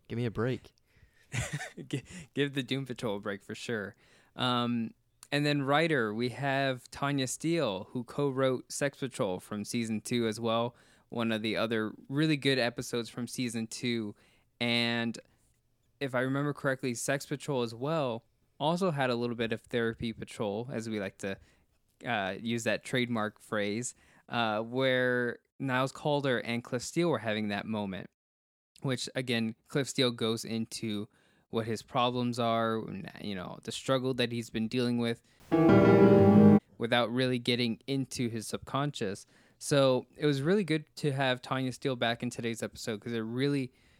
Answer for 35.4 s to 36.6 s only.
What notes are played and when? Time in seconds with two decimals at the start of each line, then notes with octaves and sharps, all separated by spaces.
35.51 D#3 E3
35.68 A#1 G3
35.85 D#3 G3
36.01 G3 G#3
36.18 G#2
36.35 D#3